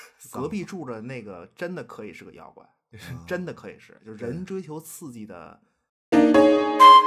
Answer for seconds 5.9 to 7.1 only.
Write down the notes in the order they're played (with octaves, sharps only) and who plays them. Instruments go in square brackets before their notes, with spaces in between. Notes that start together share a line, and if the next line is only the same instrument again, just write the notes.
[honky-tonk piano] A#3 D4 D#4
D#4 G#4 C#5
[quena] C6